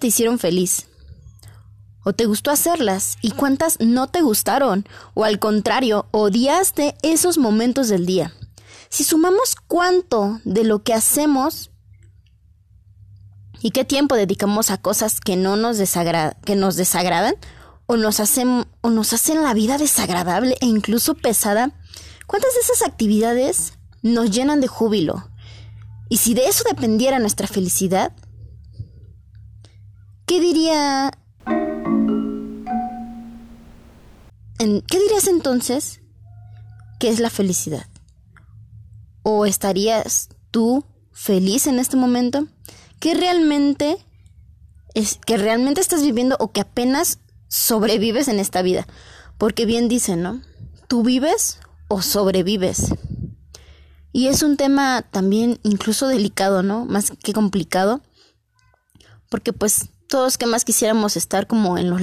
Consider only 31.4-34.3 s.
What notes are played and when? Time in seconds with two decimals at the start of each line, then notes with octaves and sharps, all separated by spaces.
31.47 A#3 D#4 E4 G4 D#5 F5
31.85 E3 A3 C#4 E4
32.08 G#4
32.67 A#3 F#5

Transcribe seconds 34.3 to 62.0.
¿qué dirías entonces que es la felicidad? ¿O estarías tú feliz en este momento? ¿Qué realmente es que realmente estás viviendo o que apenas sobrevives en esta vida. Porque bien dicen, ¿no? Tú vives o sobrevives. Y es un tema también incluso delicado, ¿no? Más que complicado. Porque pues todos que más quisiéramos estar como en los